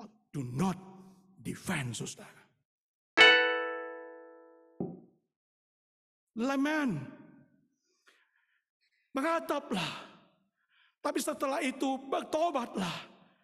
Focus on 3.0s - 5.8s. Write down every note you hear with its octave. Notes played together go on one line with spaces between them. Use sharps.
E4 A4 B4 F#5